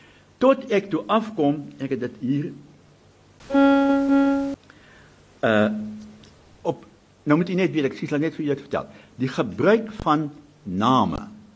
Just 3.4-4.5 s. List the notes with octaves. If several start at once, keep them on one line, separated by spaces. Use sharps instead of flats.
C#4
C#4